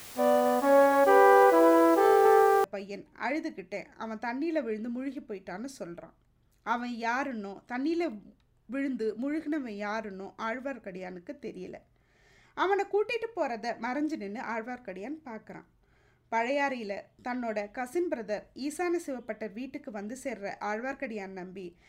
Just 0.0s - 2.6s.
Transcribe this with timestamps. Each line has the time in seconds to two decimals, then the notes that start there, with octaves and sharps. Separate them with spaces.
0.17 B3 D5
0.62 C#4 C#5
1.07 G4 B4
1.52 E4
1.97 G4 A4